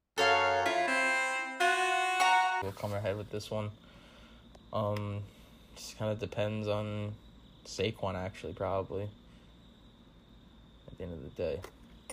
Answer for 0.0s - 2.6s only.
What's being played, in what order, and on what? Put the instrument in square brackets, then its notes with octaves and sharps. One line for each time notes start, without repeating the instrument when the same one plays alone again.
[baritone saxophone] F#2 [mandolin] A4 C#5 F5
[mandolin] E4 [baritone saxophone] F4
[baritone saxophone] C4
[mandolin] F4 [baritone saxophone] F#4
[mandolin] F#5 A#5 C#6